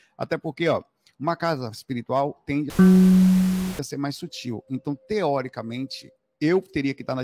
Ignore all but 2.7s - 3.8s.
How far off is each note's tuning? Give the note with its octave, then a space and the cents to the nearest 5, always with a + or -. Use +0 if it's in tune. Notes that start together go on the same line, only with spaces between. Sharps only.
F#3 +5